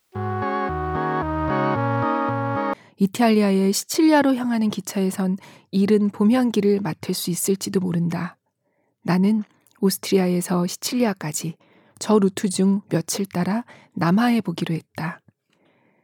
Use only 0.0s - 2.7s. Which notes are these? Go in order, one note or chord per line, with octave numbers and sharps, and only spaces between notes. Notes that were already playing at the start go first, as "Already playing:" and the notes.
G#2 F#4
G#3 C#4 G#4 C#5
D#2
D#3 A#3 C#4 G#4
D#2 D#4
C#3 G#3 F#4 C#5
A#2 C#4
A#3 D#4
A#2
G#3 D#4 A#4 C#5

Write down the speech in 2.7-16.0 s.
이탈리아의 시칠리아로 향하는 기차에선 이른 봄 향기를 맡을 수 있을지도 모른다. 나는 오스트리아에서 시칠리아까지 저 루트 중 며칠 따라 남하해 보기로 했다.